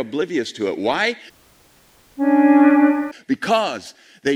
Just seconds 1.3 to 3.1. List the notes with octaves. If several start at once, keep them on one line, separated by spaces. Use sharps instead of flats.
C#4 D4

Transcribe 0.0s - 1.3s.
oblivious to it. Why?